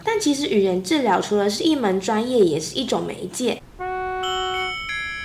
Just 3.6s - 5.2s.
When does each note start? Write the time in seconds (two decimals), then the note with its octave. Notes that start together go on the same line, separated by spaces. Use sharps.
3.80 F#4
4.23 E6 F#7 G7
4.54 C#7 F#7
4.89 G#6 C7 D7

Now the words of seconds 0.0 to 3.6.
但其实语言治疗除了是一门专业，也是一种媒介。